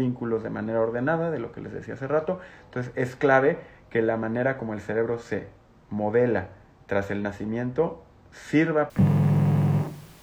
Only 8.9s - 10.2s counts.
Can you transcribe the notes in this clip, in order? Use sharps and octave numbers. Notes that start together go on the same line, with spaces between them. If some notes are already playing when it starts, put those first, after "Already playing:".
G#2 D3 E3 G3